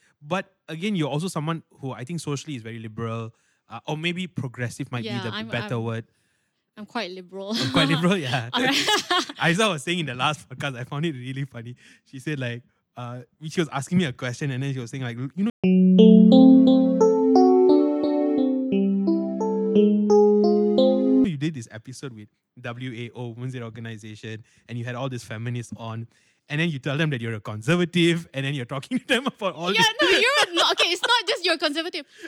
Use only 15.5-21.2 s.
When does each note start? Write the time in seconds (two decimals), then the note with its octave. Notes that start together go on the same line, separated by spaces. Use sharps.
15.64 F#3
15.99 A3
16.32 C4
16.67 C4
17.01 A4
17.35 F#4
17.69 D4
18.03 D4
18.38 C4
18.72 G3
19.07 E4
19.41 A4
19.75 G#3
20.10 G#4
20.44 F4
20.78 C4